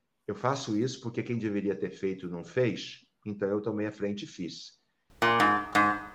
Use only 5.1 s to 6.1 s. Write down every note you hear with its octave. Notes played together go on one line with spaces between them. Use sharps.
A#2
G#2
G#2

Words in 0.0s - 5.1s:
Eu faço isso porque quem deveria ter feito não fez então eu tomei a frente e fiz.